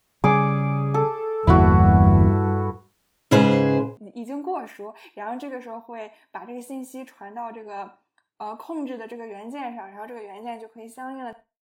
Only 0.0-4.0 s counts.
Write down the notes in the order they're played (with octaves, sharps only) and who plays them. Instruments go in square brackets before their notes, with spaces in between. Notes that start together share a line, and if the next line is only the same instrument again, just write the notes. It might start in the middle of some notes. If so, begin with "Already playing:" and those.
[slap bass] C#3 G3 [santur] G#4 D6
[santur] A4
[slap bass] G1 E2 A#3 [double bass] G2 [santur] E4 F#4
[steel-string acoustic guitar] G#2 C#3 G#4 B4 C5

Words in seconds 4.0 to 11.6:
已经过熟，然后这个时候会把这个信息传到这个呃控制的这个元件上，然后这个元件就可以相应的